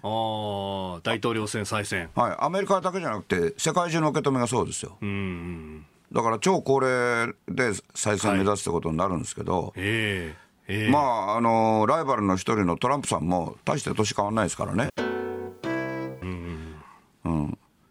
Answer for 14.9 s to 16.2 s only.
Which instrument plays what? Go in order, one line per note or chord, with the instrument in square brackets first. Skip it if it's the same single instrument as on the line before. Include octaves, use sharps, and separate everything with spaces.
[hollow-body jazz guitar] F#2 A3 B3
[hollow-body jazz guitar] C2 [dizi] E4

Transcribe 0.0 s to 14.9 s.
あ大統領選再選。はい、アメリカだけじゃなくて、世界中の受け止めがそうですよ。うんだから超高齢で再選目指すってことになるんですけど、はいええまあ、あのライバルの一人のトランプさんも、大して年変わらないですからね。